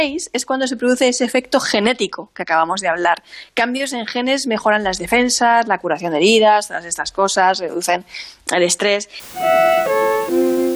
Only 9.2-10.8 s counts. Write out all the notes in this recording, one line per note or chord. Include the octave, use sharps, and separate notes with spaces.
E5 F#5
A4 C#5
C4 F4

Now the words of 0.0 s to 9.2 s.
es cuando se produce ese efecto genético que acabamos de hablar. Cambios en genes mejoran las defensas, la curación de heridas, todas estas cosas, reducen el estrés.